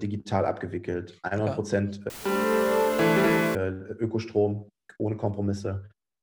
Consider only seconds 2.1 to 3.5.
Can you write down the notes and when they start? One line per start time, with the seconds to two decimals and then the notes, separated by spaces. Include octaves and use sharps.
2.25 G3 A3 D4 A4 C5
2.99 E3
3.16 G3
3.24 E3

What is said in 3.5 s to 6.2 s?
äh, Ökostrom, ohne Kompromisse,